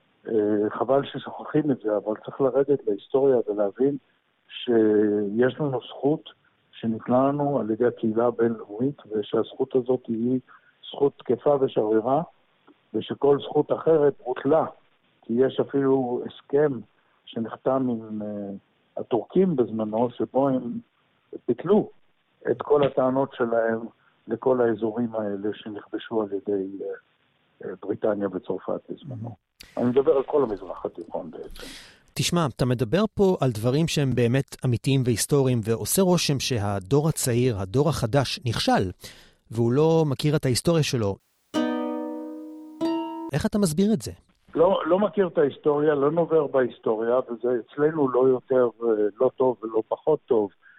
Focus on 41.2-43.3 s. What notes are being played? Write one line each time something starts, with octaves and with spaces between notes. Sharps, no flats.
B3 D#4 D5
E4 A#5